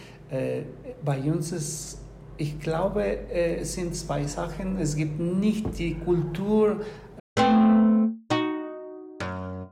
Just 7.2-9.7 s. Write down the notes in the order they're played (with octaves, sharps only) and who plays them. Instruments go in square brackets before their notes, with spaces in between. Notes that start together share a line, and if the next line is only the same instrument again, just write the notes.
[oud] A3 B3 C4
D#4 F#4
F#2